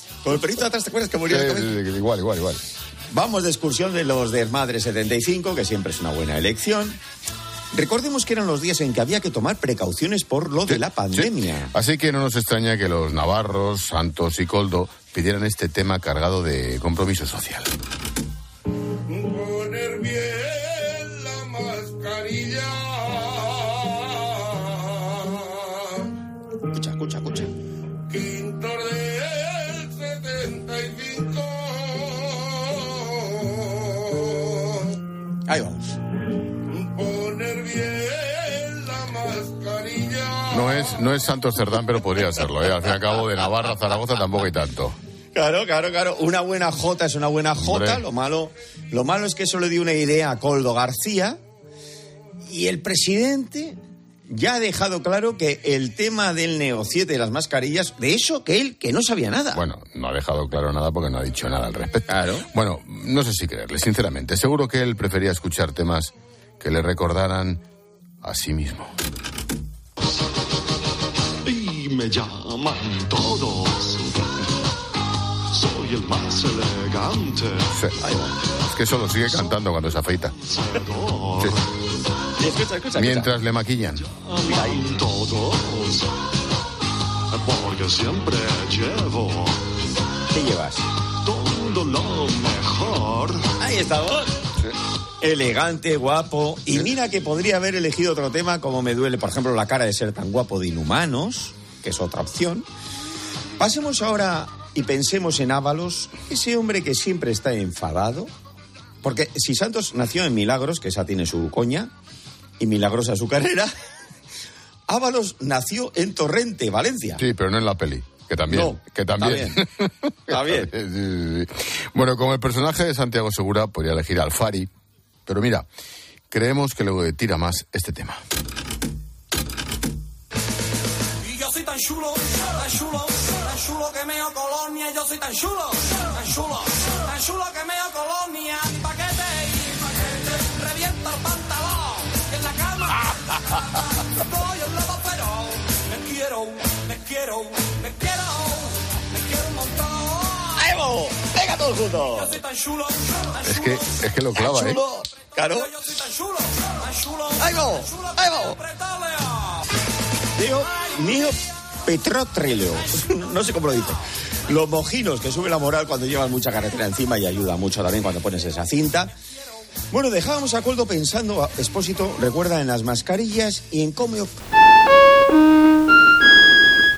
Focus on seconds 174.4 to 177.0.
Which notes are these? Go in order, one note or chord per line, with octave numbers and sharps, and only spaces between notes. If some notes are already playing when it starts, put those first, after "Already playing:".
A5
C#5
D#4
F6
G#6